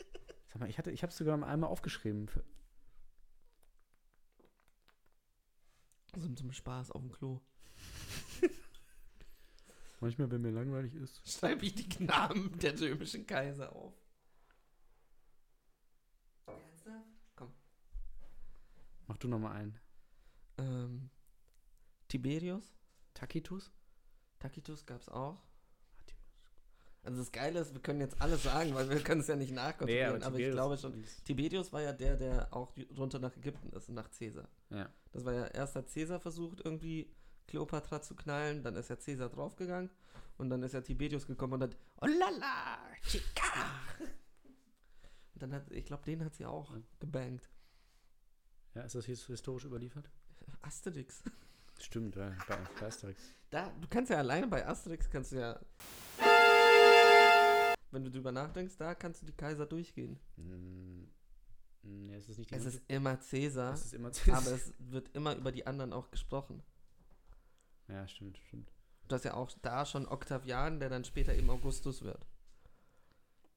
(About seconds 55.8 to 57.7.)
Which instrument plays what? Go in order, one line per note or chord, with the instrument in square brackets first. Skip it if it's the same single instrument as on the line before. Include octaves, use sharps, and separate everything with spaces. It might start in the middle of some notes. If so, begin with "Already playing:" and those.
[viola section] G#4 A#4 F5 A5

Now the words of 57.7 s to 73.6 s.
wenn du drüber nachdenkst, da kannst du die Kaiser durchgehen. Hm, nee, es ist nicht Es ist immer Caesar, es ist immer aber es wird immer über die anderen auch gesprochen. Ja, stimmt, stimmt. Du hast ja auch da schon Octavian, der dann später eben Augustus wird.